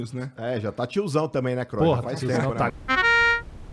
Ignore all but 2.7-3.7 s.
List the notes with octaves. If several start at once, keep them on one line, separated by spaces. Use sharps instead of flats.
C4
F#4
A#4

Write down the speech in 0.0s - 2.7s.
né? É, já tá tiozão também, né, Cross? Porra, Já faz tiozão, tempo, tá né?